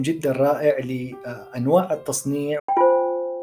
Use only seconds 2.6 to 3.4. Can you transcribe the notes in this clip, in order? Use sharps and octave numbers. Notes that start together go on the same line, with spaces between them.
G5
F4 C5 G#5